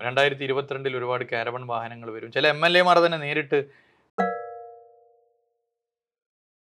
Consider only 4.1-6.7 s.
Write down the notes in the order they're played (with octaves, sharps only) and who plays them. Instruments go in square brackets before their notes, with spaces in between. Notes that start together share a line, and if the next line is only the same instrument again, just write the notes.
[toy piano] A#4 B4 D5 F5